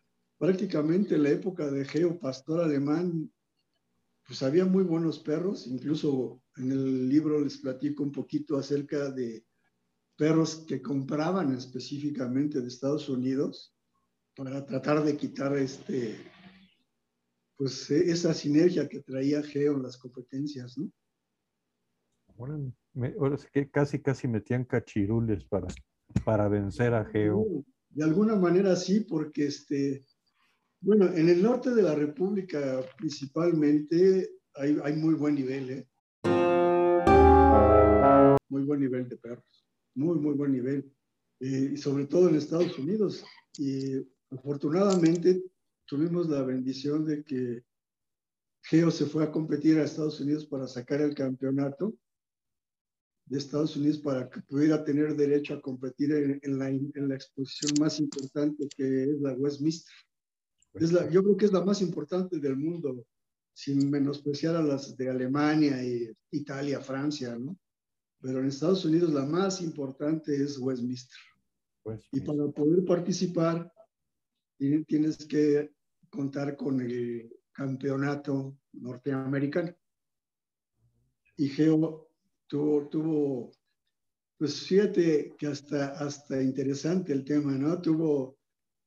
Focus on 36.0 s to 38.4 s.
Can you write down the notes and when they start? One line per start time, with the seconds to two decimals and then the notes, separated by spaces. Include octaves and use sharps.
36.24 F3 C4
37.07 D#2 C#4 G4
37.51 G#2 E5
38.01 C#3